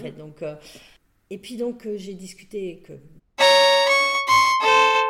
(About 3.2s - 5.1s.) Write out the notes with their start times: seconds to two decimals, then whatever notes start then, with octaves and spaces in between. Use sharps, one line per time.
3.38 C#5 A#5
3.89 C#6
4.27 C6 C#6
4.61 A4 C5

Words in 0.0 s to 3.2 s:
fait. Donc, euh, et puis donc j'ai discuté que